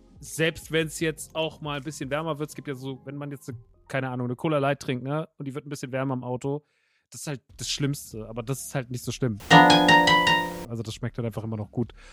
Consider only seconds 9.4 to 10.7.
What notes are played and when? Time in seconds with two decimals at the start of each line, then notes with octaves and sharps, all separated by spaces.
9.50 F3 B3 D4 A#5
9.70 G#5
9.88 A#5
10.07 B5
10.27 A#5